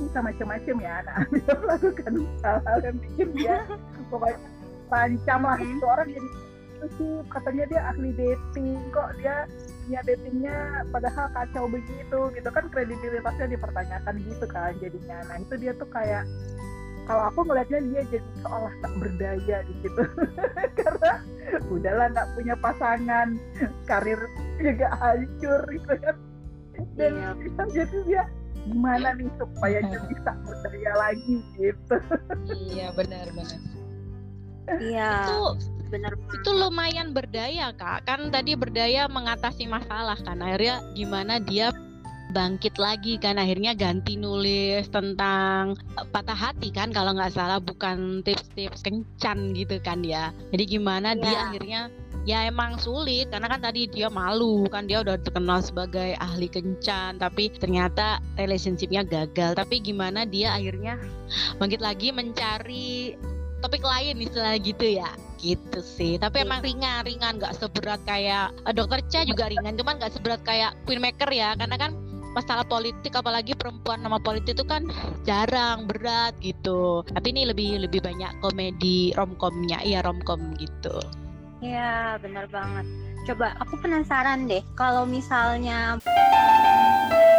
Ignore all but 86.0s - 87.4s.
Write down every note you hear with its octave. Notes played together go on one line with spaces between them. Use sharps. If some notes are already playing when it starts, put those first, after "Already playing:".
F5
G5
A5
A5
G5
E5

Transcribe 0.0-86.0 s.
bisa macam-macam ya. Nah dia melakukan hal-hal yang bikin dia pokoknya terancam lah Hmm. itu orang jadi itu sih katanya dia ahli dating kok dia punya datingnya padahal kacau begitu gitu. Kan kredibilitasnya dipertanyakan gitu kan jadinya. Nah itu dia tuh kayak kalau aku ngelihatnya dia jadi seolah tak berdaya di situ. Karena udahlah nggak punya pasangan karir juga hancur gitu kan dan Iya. jadi dia gimana nih supaya dia bisa berdaya lagi gitu Iya benar-benar. iya Itu bener itu lumayan berdaya kak. Kan tadi berdaya mengatasi masalah kan. Akhirnya gimana dia bangkit lagi kan akhirnya ganti nulis tentang eh, patah hati kan kalau nggak salah bukan tips-tips kencan gitu kan ya. Jadi gimana dia Iya. akhirnya ya emang sulit karena kan tadi dia malu kan dia udah terkenal sebagai ahli kencan tapi ternyata relationshipnya gagal. Tapi gimana dia akhirnya bangkit lagi mencari topik lain istilah gitu ya. Gitu sih. Tapi Iya. emang ringan ringan nggak seberat kayak eh, dokter Cha juga ringan cuman nggak seberat kayak Queenmaker ya. Karena kan masalah politik apalagi perempuan nama politik itu kan jarang berat gitu tapi ini lebih lebih banyak komedi romcomnya iya romcom gitu Iya, benar banget. Coba aku penasaran deh, kalau misalnya